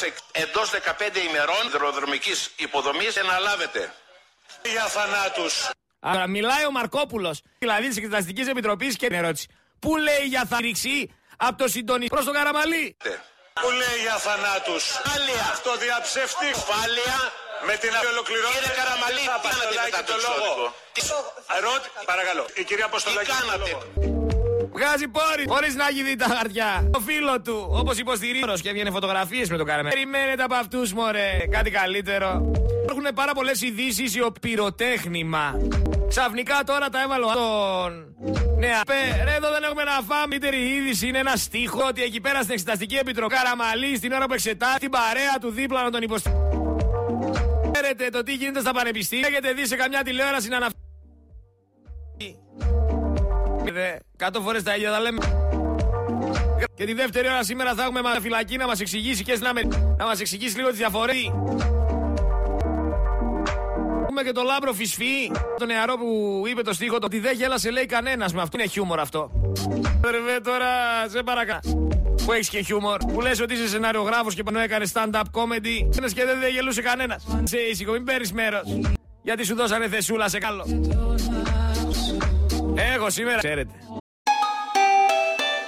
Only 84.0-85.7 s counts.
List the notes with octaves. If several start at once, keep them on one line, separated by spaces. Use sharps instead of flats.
G#5
D#6
G4
E5
D5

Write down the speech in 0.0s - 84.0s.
εκ- εντός 15 ημερών αεροδρομικής υποδομής αναλάβετε. Για θανάτους. Άρα μιλάει ο Μαρκόπουλος, δηλαδή της Εξεταστικής Επιτροπής και την ερώτηση. Πού λέει για θα ρίξει από το συντονιστή προς τον Καραμαλή. Που λέει για θανάτους. Ασφάλεια. Αυτό διαψεύτη. Ασφάλεια. Με την ολοκληρώνει. Κύριε Καραμαλή, τι κάνατε μετά το το λόγο. εξώδικο; Τι, Ρώτη, παρακαλώ. Η κυρία τι Αποστολάκη. έχει το κάνατε; Λόγο. Βγάζει πόρη, χωρίς να έχει δει τα χαρτιά. Το φίλο του, όπως υποστηρίζει και έβγαινε φωτογραφίες με το Καραμαλή. Περιμένετε από αυτούς μωρέ, κάτι καλύτερο. Υπάρχουν πάρα πολλές ειδήσεις η πυροτέχνημα. Ξαφνικά τώρα τα έβαλε ο τον. Ναι, απέ, ρε, εδώ δεν έχουμε να φάμε. Η δεύτερη είδηση είναι ένα στίχο ότι εκεί πέρα στην Εξεταστική Επιτροπή Καραμαλή στην ώρα που εξετάζει την παρέα του δίπλα να τον υποστηρίζει. Ξέρετε το τι γίνεται στα πανεπιστήμια. Έχετε δει σε καμιά τηλεόραση να αναφέρει. Δε, κάτω φορές τα ίδια τα λέμε. Και τη δεύτερη ώρα σήμερα θα έχουμε φυλακή να μας εξηγήσει και στην Αμερική. Να μας εξηγήσει λίγο τις διαφορές. Έχουμε και το Λάμπρο Φυσφή, το νεαρό που είπε το στίχο, το ότι δεν γέλασε λέει κανένας με αυτό. Είναι χιούμορ αυτό. Βέβαια τώρα, σε παρακαλώ. Που έχεις και χιούμορ. Που λες ότι είσαι σεναριογράφος και πάνω έκανε stand-up comedy. Ένας και δεν, δεν γελούσε κανένας. Σε ήσυχο, μην παίρνεις μέρος. Γιατί σου δώσανε θεσούλα σε καλό. Εγώ σήμερα, ξέρετε,